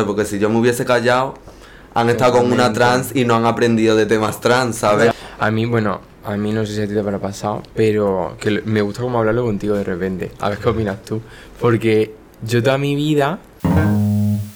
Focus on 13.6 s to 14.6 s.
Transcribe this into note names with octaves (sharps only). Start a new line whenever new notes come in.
F2
F#2
D#3
G#2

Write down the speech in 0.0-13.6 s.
Porque si yo me hubiese callado, han estado con una trans y no han aprendido de temas trans, ¿sabes? A mí, bueno, a mí no sé si a ti te habrá pasado, pero que me gusta como hablarlo contigo de repente. A ver qué opinas tú. Porque yo toda mi vida,